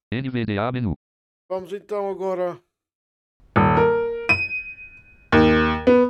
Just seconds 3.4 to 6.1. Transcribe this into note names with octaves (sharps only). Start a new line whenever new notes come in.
D#1
A#4
D#7
D#2
B3